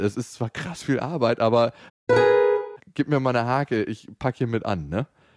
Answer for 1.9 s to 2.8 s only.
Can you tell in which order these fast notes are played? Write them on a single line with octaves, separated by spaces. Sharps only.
B4 A#4 G#4